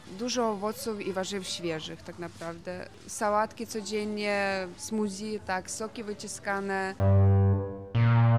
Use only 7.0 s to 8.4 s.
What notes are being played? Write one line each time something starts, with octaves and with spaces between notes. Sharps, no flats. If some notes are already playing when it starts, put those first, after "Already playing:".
Already playing: G2
A#2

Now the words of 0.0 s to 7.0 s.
Dużo owoców i warzyw świeżych tak naprawdę. Sałatki codziennie, smoothie, tak, soki wyciskane.